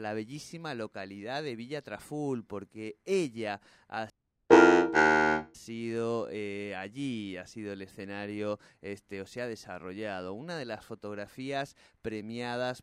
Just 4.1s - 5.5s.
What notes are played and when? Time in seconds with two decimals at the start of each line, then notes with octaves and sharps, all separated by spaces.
4.51 F2 E4 G#4 A#4
4.95 D#2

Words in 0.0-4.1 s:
la bellísima localidad de Villa Traful, porque ella ha